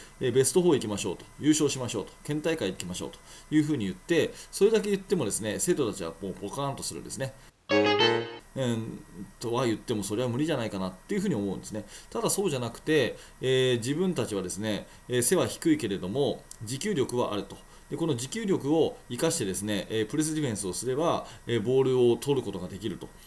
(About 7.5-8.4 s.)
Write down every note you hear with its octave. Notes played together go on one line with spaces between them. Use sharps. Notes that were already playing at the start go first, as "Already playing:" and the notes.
G#2 C#5
G#4
A#2 A4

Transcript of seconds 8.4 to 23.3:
うん、とは言ってもそれは無理じゃないかなっていうふうに思うんですね。ただそうじゃなくて、えー、自分たちはですね、えー、背は低いけれども持久力はあると。でこの持久力を生かしてですね、え、プレスディフェンスをすれば、えボールを取ることができると。